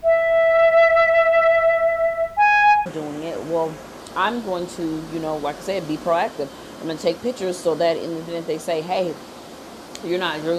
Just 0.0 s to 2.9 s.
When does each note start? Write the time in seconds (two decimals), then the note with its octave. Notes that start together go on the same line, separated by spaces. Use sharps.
0.03 E5
2.37 G#5